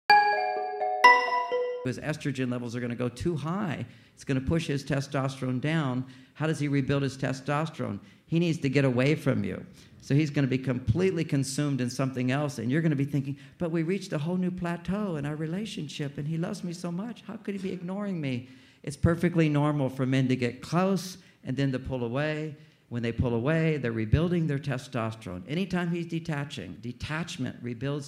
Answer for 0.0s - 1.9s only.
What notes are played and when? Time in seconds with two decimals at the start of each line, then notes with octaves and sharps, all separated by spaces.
0.10 G#4 G#5 G#6
0.33 D#5 F#5
0.56 G#4
0.80 D#5 F#5
1.04 B4 B5 B6
1.28 F5
1.52 B4